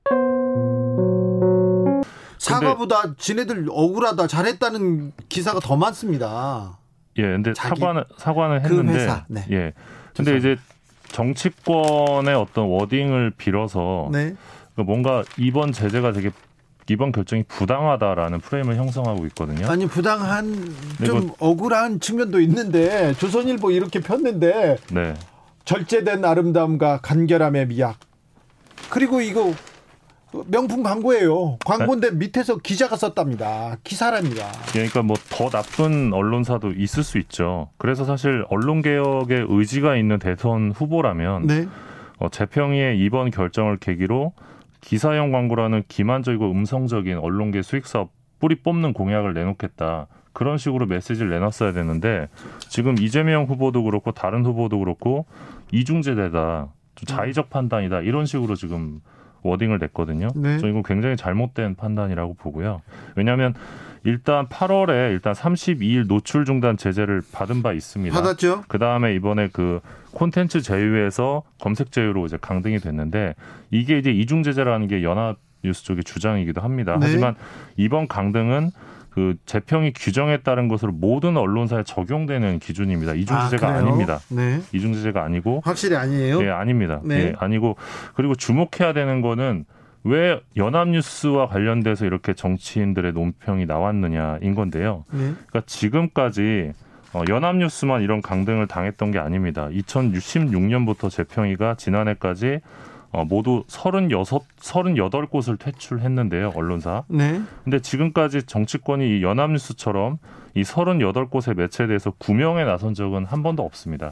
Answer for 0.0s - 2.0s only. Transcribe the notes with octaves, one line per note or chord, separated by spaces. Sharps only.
C#5
B3 C5
A#2
F#3
F#3
C#4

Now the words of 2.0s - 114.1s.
사과보다 지네들 억울하다 잘했다는 기사가 더 많습니다. 예, 근데 사과는 사과는 그 했는데 그 네. 예. 근데 죄송합니다. 이제 정치권의 어떤 워딩을 빌어서 네. 그 뭔가 이번 제재가 되게 이번 결정이 부당하다라는 프레임을 형성하고 있거든요. 아니 부당한 좀 억울한 측면도 있는데 조선일보 이렇게 폈는데 네. 절제된 아름다움과 간결함의 미학 그리고 이거 명품 광고예요. 광고인데 네. 밑에서 기자가 썼답니다. 기사랍니다. 그러니까 뭐 더 나쁜 언론사도 있을 수 있죠. 그래서 사실 언론 개혁에 의지가 있는 대선 후보라면 네. 어, 재평의 이번 결정을 계기로 기사형 광고라는 기만적이고 음성적인 언론계 수익 사업 뿌리 뽑는 공약을 내놓겠다. 그런 식으로 메시지를 내놨어야 되는데 지금 이재명 후보도 그렇고 다른 후보도 그렇고 이중제대다. 좀 자의적 판단이다. 이런 식으로 지금 워딩을 냈거든요. 네. 저 이건 굉장히 잘못된 판단이라고 보고요. 왜냐하면 일단 8월에 일단 32일 노출 중단 제재를 받은 바 있습니다. 받았죠. 그 다음에 이번에 그 콘텐츠 제휴에서 검색 제휴로 이제 강등이 됐는데 이게 이제 이중 제재라는 게 연합 뉴스 쪽의 주장이기도 합니다. 네. 하지만 이번 강등은 그 재평이 규정에 따른 것으로 모든 언론사에 적용되는 기준입니다. 이중 제재가 아, 닙니다 네. 이중 제재가 아니고 확실히 아니에요? 예, 아닙니다. 네. 예, 아니고 그리고 주목해야 되는 거는 왜 연합뉴스와 관련돼서 이렇게 정치인들의 논평이 나왔느냐인 건데요. 네. 그러니까 지금까지 어, 연합뉴스만 이런 강등을 당했던 게 아닙니다. 2016년부터 재평이가 지난해까지 어, 모두 36, 38곳을 퇴출했는데요, 언론사. 네. 근데 지금까지 정치권이 이 연합뉴스처럼 이 38곳의 매체에 대해서 구명에 나선 적은 한 번도 없습니다.